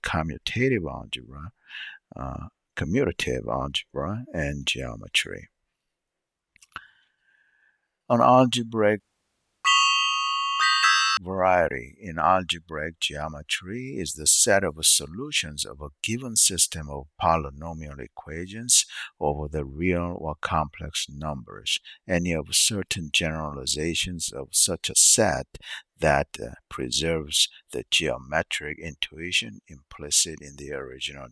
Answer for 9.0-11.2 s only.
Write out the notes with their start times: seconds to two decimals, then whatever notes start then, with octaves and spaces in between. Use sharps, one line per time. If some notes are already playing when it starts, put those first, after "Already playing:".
9.65 C#6 D#6 B6 E7 F7 G7
10.60 D#6 G6 A#6 B6
10.83 D#6 E6 G6 G#6 B6 E7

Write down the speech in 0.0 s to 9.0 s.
commutative algebra, uh, commutative algebra, and geometry. An algebraic